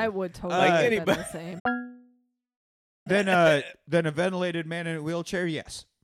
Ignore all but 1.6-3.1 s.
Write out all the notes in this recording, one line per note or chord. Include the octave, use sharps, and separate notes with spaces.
B3 F6 G#6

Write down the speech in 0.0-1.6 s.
I would totally Like have been anybody- the same.